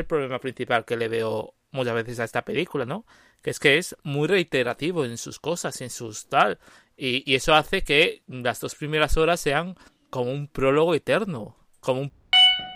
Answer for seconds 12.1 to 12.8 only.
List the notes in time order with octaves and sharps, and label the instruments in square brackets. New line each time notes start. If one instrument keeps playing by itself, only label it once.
[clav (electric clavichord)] F#5